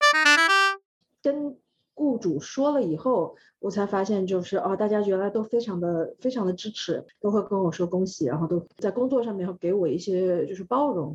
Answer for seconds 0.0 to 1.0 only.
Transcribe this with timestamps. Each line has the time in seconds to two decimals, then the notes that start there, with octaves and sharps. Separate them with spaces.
0.02 D5
0.13 D#4
0.25 D4
0.37 E4
0.48 G4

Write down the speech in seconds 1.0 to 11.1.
跟。雇主说了以后，我才发现就是哦，大家原来都非常的非常的支持，都会跟我说恭喜，然后都在工作上面会给我一些就是包容。